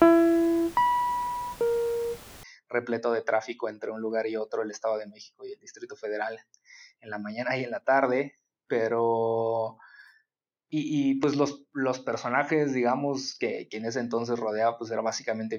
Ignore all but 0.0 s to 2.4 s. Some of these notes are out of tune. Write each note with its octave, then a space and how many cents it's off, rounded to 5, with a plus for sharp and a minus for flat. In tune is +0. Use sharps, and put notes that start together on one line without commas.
E4 +25
B5 -20
A#4 +10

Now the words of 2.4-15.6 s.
repleto de tráfico entre un lugar y otro, el Estado de México y el Distrito Federal, en la mañana y en la tarde, pero... Y, pues los, los, personajes, digamos, que, que, en ese entonces rodeaba, pues era básicamente